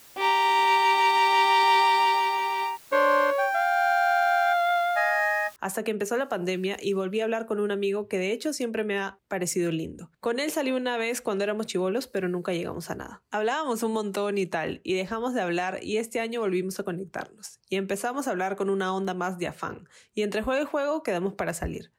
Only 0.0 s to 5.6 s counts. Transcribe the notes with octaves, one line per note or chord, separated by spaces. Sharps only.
G4 A#5
D4 C5 C#5 C6
G5
F5
D#5 G#5